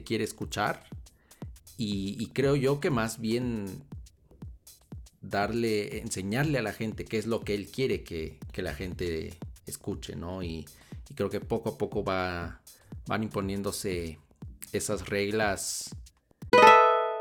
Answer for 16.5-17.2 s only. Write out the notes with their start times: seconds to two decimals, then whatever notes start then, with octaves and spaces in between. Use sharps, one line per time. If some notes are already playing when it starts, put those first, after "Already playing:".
16.53 B4
16.58 D#5
16.62 A4
16.67 E5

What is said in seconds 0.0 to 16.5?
quiere escuchar. Y, creo yo que más bien darle, enseñarle a la gente qué es lo que él quiere que, la gente escuche, ¿no? Y, creo que poco a poco va, van imponiéndose esas reglas